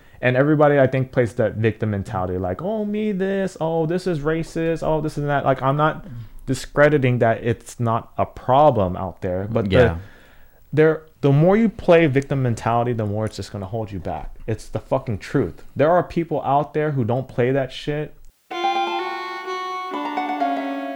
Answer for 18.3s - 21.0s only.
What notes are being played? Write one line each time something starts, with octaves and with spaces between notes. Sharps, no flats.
F4 F#5
G5
G5
A5
F#4
F#4
D4 B5
A#5
F#5
F#5
C#4 F5
E5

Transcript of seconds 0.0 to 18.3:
and everybody I think plays that victim mentality. Like, oh me this, oh this is racist, oh this is that. Like, I'm not discrediting that it's not a problem out there, but Yeah. the there the more you play victim mentality, the more it's just gonna hold you back. It's the fucking truth. There are people out there who don't play that shit.